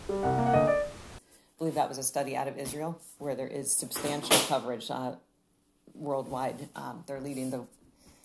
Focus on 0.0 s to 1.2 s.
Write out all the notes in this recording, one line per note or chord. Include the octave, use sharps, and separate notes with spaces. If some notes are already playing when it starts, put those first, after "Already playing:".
G3
C2 F#5
A#3
F#5
D2 D#5
D5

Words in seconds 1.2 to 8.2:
I believe that was a study out of Israel where there is substantial coverage uh, worldwide. Um, they're leading the